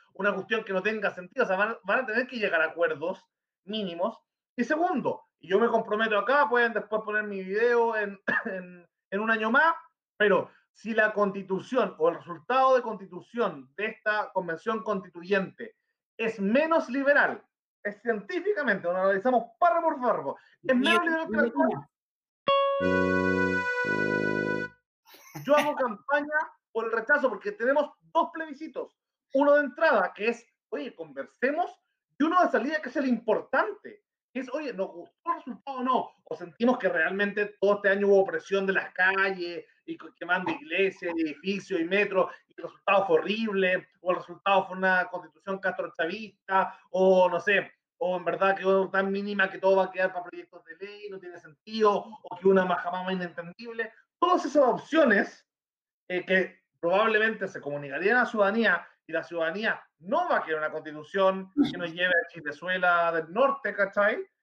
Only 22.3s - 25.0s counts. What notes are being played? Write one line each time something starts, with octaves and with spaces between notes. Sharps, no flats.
C#5
F#2 B4
G#1